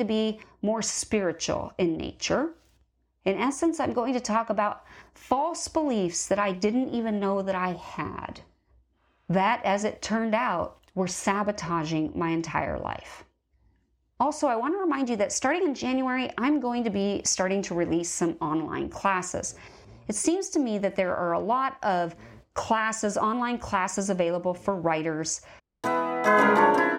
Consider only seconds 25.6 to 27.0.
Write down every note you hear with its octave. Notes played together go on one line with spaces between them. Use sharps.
E3 B3 B4 E5
G#3 G#4 B4
C#3 G3 G#3 A#4
F3 D4 C#5
C4 E4